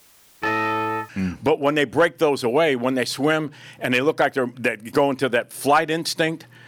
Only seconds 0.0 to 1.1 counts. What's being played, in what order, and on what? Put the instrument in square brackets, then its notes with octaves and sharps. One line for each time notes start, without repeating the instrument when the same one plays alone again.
[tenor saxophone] A2 [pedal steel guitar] A4 D#5